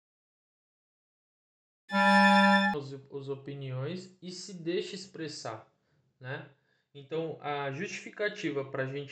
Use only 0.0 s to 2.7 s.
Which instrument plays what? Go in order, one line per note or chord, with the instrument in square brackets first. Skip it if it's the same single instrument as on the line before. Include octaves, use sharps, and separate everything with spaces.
[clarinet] G3 [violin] G#5 A6